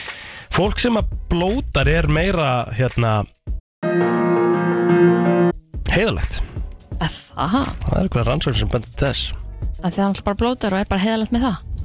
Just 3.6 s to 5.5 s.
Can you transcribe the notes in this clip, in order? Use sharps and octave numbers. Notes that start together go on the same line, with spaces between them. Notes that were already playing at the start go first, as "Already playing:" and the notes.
F3 D#5
A#2
F3
A#2
F3
A#2
F3
A#2
F3 D5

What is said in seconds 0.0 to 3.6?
Fólk sem að blótar er meira hérna